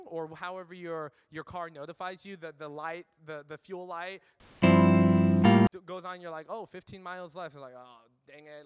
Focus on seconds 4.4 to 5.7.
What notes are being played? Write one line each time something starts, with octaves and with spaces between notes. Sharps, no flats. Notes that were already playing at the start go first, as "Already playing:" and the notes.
G2 F3 C4 E4
A2 G3 A#3 F4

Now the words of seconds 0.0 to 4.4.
or however your, your car notifies you that the light, the, the fuel light